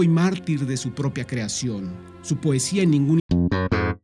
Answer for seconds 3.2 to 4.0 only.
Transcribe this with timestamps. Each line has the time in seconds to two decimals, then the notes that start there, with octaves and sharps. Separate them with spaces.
3.31 F2
3.51 F#2
3.72 F2 G#2